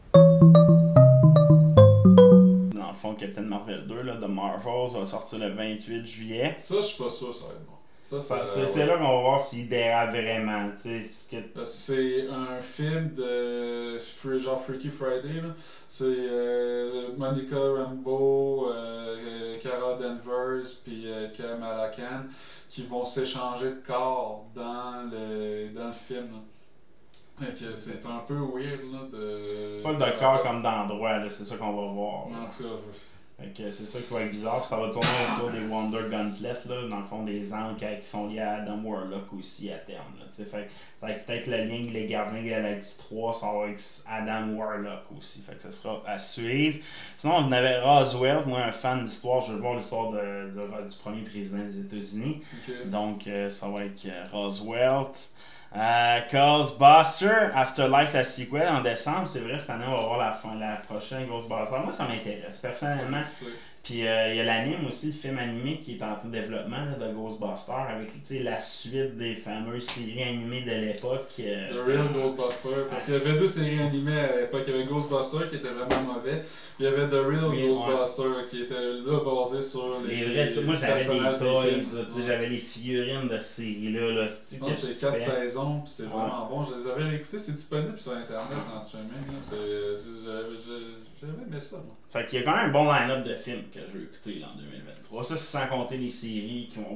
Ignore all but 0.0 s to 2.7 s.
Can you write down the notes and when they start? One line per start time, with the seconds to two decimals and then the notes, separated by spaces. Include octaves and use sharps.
0.14 E3 C#5
0.41 E3
0.55 D5
0.68 E3
0.96 C3 D#5
1.23 D#3
1.36 D5
1.50 D#3
1.77 G#2 C5
2.05 F#3
2.18 B4
2.32 F#3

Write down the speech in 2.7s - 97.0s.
dans le fond, Captain Marvel 2, là, The Marvels va sortir le 28 juillet. Ça, je suis pas sûr ça va être bon. Ça, ça, C'est ouais. là qu'on va voir s'il dérape vraiment, C'est un film de free- genre Freaky Friday. C'est euh, Monica Rambeau, euh, euh, Cara Danvers, puis euh, Kamala Khan qui vont s'échanger de corps dans le, dans le film. là. Fait que c'est un peu weird là, de. c'est pas le docteur comme d'endroit, là, c'est ça qu'on va voir. là. En tout cas, Fait que c'est ça qui va être bizarre, puis ça va tourner autour des Wonder Gauntlet, là, dans le fond des angles qui sont liés à Adam Warlock aussi à terme. Là, fait que ça va être peut-être le lien que les Gardiens de la Galaxie 3, ça va être Adam Warlock aussi. Fait que ça sera à suivre. Sinon, on avait Roswell, moi un fan d'histoire, je veux voir l'histoire de, de- du premier président des États-Unis. Donc, euh, ça va être euh, Roswell. Euh, Ghostbuster, Afterlife, la sequel en décembre. C'est vrai, cette année, on va voir la, fin, la prochaine Ghostbuster. Moi, ça m'intéresse, personnellement. Puis, euh, il y a l'anime aussi, le film animé qui est en train de développement là, de Ghostbuster avec tu sais, la suite des fameuses séries animées de l'époque. euh, The Real vraiment- Ghostbuster. Parce qu'il y avait deux séries animées à l'époque. Il y avait Ghostbuster qui était vraiment mauvais. Il y avait The Real Oui, Ghostbuster qui était là basé sur les. Les vrais, moi j'avais des toys, films. là, tu sais, Ouais. j'avais les figurines de ces séries-là. Là, que c'est 4 saisons, puis c'est Ouais. vraiment bon. Je les avais réécoutés, c'est disponible sur internet en streaming. j'avais- j'avais aimé ça. moi. Fait qu'il y a quand même un bon line-up de films que je veux écouter là, en 2023. Ça, c'est sans compter les séries qui vont